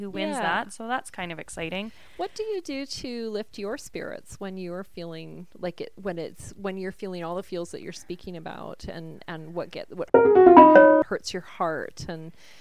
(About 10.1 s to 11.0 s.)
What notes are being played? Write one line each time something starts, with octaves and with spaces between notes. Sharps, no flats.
A#4
G#4
F#4
F4
D#4 B5
C#5